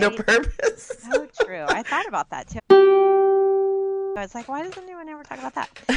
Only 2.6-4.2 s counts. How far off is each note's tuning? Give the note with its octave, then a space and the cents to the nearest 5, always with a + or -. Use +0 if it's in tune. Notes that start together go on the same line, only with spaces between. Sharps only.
G4 -15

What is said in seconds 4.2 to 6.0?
I was like, why doesn't anyone ever talk about that?